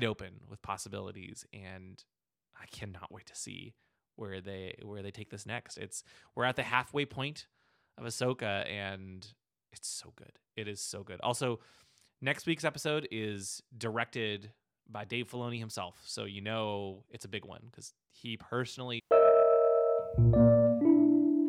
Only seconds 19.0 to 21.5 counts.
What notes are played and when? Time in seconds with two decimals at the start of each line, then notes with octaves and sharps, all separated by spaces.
19.11 A#4 C#5 D#5 E5 E6
20.14 C2 A#2
20.33 A#3 D5
20.81 D4 E4